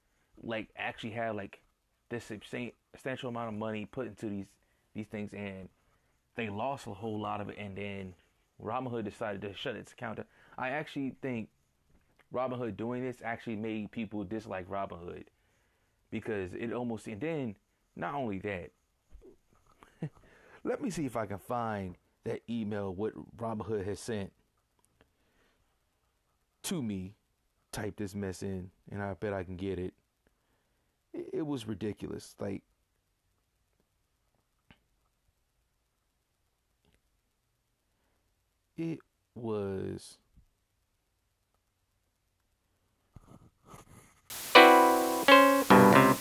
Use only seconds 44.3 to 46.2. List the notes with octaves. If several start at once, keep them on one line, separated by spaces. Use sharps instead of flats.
C4 E4 F#4 B4 D5
C#4 C5
C2 G2 B2
C#2 C3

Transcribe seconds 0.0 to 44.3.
like actually have like this substantial amount of money put into these these things, and they lost a whole lot of it, and then Robinhood decided to shut its account. I actually think Robinhood doing this actually made people dislike Robinhood because it almost and then not only that. let me see if I can find that email what Robinhood has sent to me. Type this mess in, and I bet I can get it. It, it was ridiculous. Like it was